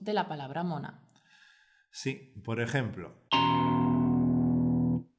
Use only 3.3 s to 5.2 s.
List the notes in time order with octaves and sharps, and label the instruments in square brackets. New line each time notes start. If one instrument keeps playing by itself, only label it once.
[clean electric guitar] E2 B2 C#4 A#5 C6